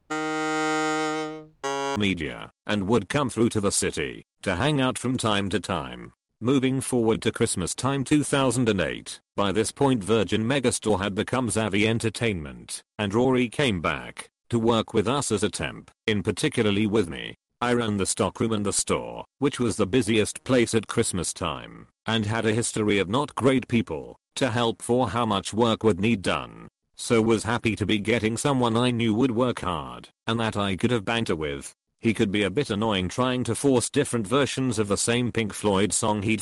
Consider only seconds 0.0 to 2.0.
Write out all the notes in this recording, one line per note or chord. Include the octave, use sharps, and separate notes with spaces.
D#3
C#3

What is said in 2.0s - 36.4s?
media, and would come through to the city to hang out from time to time. Moving forward to Christmas time 2008, by this point Virgin Megastore had become Zavvi Entertainment, and Rory came back to work with us as a temp, in particularly with me. I ran the stockroom and the store, which was the busiest place at Christmas time, and had a history of not great people to help for how much work would need done. So was happy to be getting someone I knew would work hard, and that I could have banter with. He could be a bit annoying trying to force different versions of the same Pink Floyd song he'd